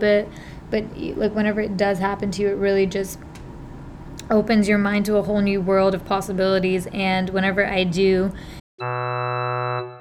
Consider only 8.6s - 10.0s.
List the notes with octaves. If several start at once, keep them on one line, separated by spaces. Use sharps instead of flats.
B2 E6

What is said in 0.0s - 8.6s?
bit but like whenever it does happen to you it really just opens your mind to a whole new world of possibilities and whenever i do